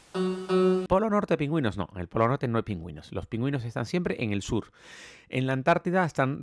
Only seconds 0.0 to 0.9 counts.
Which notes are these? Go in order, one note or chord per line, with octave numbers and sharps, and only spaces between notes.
F#3
F#3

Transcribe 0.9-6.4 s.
Polo Norte pingüinos, no, en el Polo Norte no hay pingüinos, los pingüinos están siempre en el sur. En la Antártida están